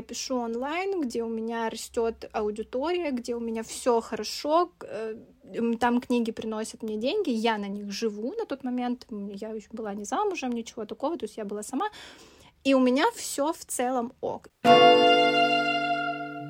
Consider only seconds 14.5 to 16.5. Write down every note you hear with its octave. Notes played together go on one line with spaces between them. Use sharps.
D3 B3 F4 A4 F5 C#6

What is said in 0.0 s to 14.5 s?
пишу онлайн, где у меня растет аудитория, где у меня все хорошо, э, там книги приносят мне деньги, я на них живу на тот момент, я еще была не замужем, ничего такого, то есть я была сама, и у меня все в целом ок.